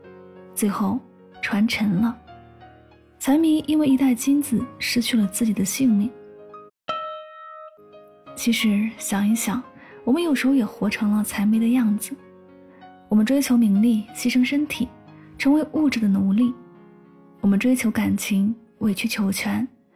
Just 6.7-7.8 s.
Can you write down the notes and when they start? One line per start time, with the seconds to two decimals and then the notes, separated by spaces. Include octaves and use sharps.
6.89 D#5 E6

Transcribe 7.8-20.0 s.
其实想一想，我们有时候也活成了财迷的样子。我们追求名利，牺牲身体，成为物质的奴隶；我们追求感情，委曲求全，